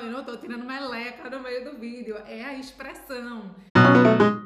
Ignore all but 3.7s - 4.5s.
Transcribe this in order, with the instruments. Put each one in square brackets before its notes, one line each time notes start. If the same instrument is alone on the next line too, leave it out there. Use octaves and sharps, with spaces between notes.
[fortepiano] B2 F#3
C#4
B3
A3
G#3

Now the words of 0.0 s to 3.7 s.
Eu não tô tirando meleca no meio do vídeo. É a expressão.